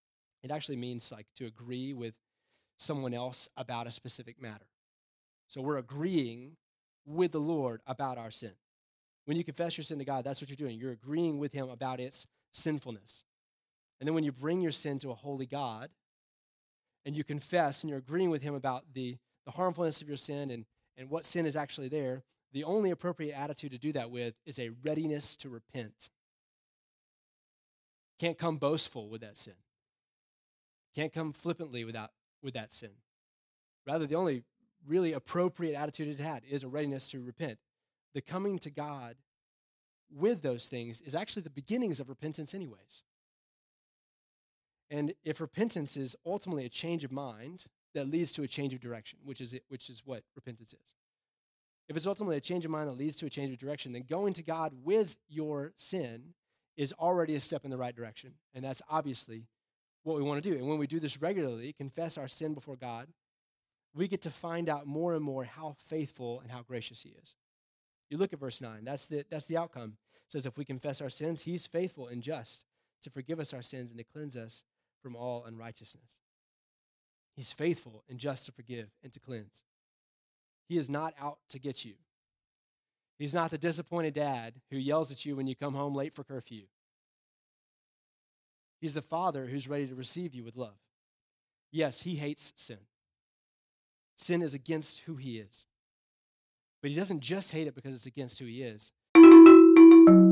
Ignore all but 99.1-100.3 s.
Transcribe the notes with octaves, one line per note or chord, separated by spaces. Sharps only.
E4
F#4
E4
F#4
E4
E4
F#3